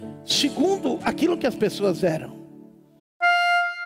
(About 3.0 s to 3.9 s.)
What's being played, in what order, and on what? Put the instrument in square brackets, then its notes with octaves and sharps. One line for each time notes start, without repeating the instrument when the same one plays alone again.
[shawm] F5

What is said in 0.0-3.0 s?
segundo aquilo que as pessoas eram.